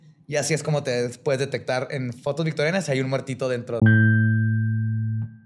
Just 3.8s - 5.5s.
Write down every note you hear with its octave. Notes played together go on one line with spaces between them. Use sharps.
A2 G6